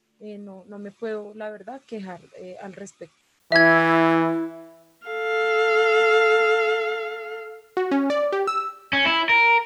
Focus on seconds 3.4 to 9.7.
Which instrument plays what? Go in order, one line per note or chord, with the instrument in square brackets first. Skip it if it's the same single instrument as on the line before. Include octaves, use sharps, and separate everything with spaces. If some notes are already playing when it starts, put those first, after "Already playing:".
[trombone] E3 [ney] E4 [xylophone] E5 G#6
[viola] A4 F5
[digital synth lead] F#4
C#4
D5
G4
E6
[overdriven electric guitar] C#4
E4
A#4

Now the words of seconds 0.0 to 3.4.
eh, no, no me puedo, la verdad, quejar eh, al respecto.